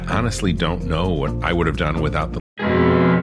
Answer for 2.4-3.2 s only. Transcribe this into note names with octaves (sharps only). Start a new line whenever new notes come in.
F2 B2 G#3 G#4 B4